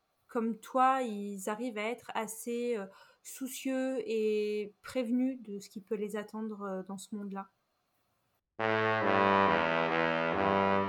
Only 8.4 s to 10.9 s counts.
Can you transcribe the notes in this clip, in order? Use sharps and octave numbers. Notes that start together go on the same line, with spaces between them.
A2
G2
E2
E2
G2